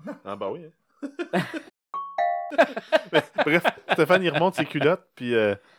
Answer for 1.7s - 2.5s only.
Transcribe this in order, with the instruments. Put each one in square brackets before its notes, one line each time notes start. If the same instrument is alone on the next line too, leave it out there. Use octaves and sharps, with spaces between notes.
[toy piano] C#6
D#5 F5 G5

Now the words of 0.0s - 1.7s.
Ah bah oui. hein.